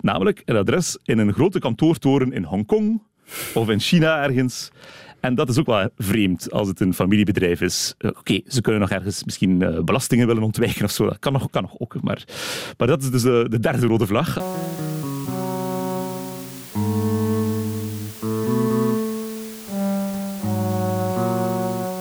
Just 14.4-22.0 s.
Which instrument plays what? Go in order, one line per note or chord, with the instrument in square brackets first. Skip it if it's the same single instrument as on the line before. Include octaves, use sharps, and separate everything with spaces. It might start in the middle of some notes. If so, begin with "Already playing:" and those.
Already playing: [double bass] F#3
[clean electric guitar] E3
D#3
C#3
[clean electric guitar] C3 [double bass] F#3
[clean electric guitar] G#2 [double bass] A3
[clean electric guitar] A2 [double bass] A3
[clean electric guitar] B2
B2
[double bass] G3
[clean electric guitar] G#2 [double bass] F#3
[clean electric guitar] A#2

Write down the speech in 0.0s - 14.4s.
Namelijk een adres in een grote kantoortoren in Hongkong of in China ergens. En dat is ook wel vreemd als het een familiebedrijf is. Uh, Oké, ze kunnen nog ergens misschien uh, belastingen willen ontwijken of zo. Dat kan nog, kan nog ook. Maar, maar dat is dus uh, de derde rode vlag.